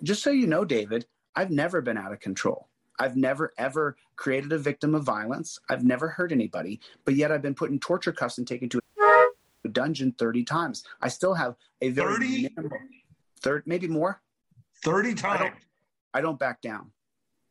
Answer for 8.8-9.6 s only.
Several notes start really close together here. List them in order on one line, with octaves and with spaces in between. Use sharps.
G#4 A#4 D#5 B4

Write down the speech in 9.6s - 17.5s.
a dungeon 30 times. I still have a very 30? minimal, third, maybe more. 30 I times. don't, I don't back down.